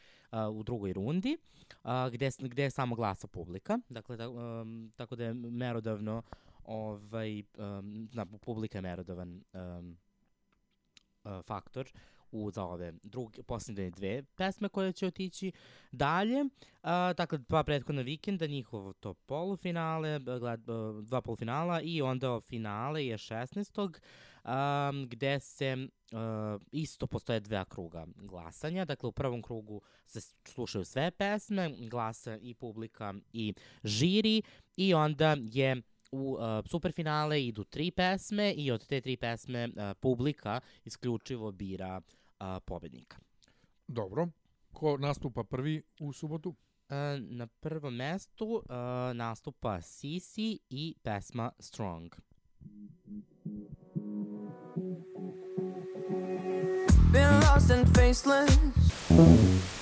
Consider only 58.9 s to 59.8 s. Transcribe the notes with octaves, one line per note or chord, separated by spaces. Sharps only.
E2
E3
E2
A2
F#2